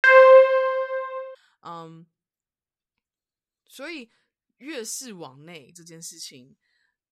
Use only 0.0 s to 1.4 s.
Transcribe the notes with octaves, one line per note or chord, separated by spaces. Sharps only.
C5